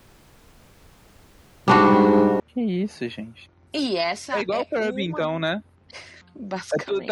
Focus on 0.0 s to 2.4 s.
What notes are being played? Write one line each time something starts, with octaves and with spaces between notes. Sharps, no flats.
G#2 G3 D4 F#4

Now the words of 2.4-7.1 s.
Que isso, gente. E essa é igual é o Kirby, uma... então, né? Basicamente.